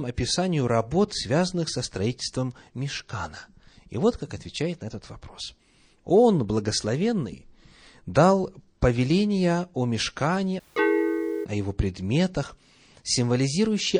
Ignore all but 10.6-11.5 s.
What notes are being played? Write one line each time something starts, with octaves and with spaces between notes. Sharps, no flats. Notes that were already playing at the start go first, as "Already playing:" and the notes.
E4 G#4 A#4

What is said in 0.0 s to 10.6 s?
описанию работ, связанных со строительством мешкана? И вот как отвечает на этот вопрос. Он, благословенный, дал повеления о мешкане,